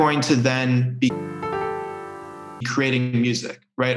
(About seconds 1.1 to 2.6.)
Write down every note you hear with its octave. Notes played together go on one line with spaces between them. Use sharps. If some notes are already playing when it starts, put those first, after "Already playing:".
Already playing: G2 D3 F3 A4
A4
G4
A4